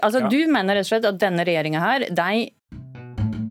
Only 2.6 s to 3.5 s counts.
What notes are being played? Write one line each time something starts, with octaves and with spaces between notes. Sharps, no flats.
C3
B2
A2
A2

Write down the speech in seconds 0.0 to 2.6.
Altså, du mener rett og slett at denne regjeringa her, de